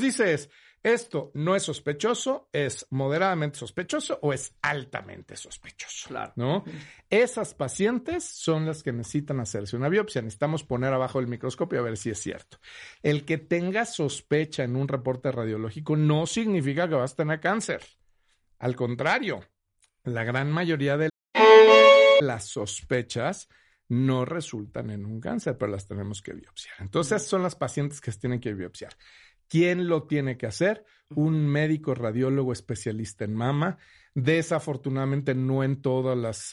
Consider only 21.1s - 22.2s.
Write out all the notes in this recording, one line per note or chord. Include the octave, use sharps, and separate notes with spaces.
A3
C#5